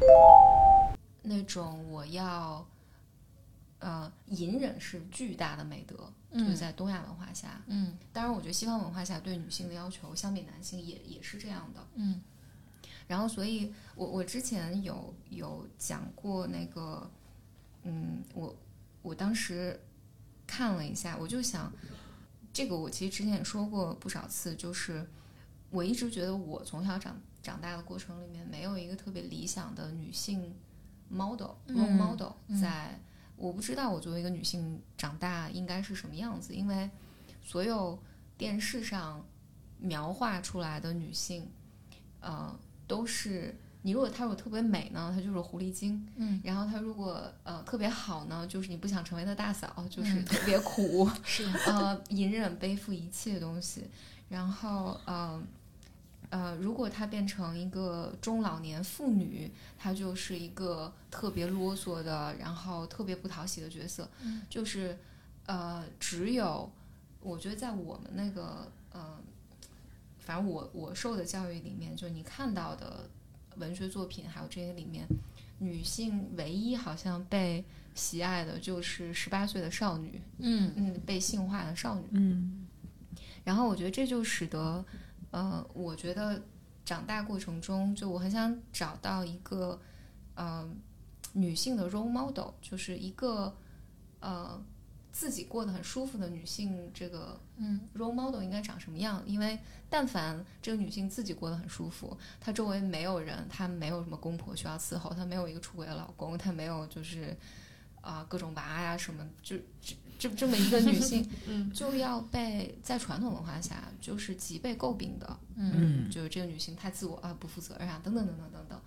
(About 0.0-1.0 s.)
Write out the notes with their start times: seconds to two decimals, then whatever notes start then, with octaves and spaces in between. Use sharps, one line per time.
0.02 C5
0.08 E5
0.15 G#5
0.22 A5
0.29 G5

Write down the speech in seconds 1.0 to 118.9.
那种我要。呃，隐忍是巨大的美德，就是在东亚文化下，嗯当然，我觉得西方文化下对女性的要求相比男性也也是这样的。嗯然后，所以我我之前有有讲过那个，嗯，我我当时看了一下，我就想，这个我其实之前也说过不少次，就是我一直觉得我从小长长大的过程里面，没有一个特别理想的女性 model role model 在。我不知道我作为一个女性长大应该是什么样子，因为所有电视上描画出来的女性，呃，都是你如果她如果特别美呢，她就是狐狸精，嗯，然后她如果呃特别好呢，就是你不想成为她大嫂，就是特别苦， 是。呃，隐忍背负一切东西，然后呃。呃，如果她变成一个中老年妇女，她就是一个特别啰嗦的，然后特别不讨喜的角色。嗯。就是呃，只有我觉得在我们那个呃，反正我我受的教育里面，就你看到的文学作品，还有这些里面，女性唯一好像被喜爱的就是十八岁的少女，嗯嗯，被性化的少女。嗯然后我觉得这就使得，呃，我觉得长大过程中，就我很想找到一个，呃，女性的 role model，就是一个，呃，自己过得很舒服的女性，这个嗯 role model 应该长什么样？因为但凡这个女性自己过得很舒服，她周围没有人，她没有什么公婆需要伺候，她没有一个出轨的老公，她没有就是。啊、各种娃呀什么，就这这这么一个女性， 嗯就要被在传统文化下就是极被诟病的，嗯就是这个女性太自我啊，不负责任啊，等等等等等等。